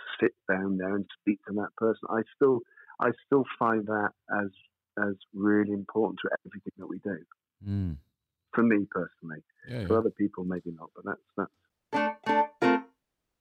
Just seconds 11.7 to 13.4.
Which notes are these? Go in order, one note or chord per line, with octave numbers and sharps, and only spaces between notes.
A3 D4 A4
A3 D4 A4
A3 C4 F4 A#4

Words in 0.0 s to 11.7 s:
sit down there and speak to that person. I still, I still find that as as really important to everything that we do. Mm. For me personally, yeah, for yeah. other people maybe not, but that's that's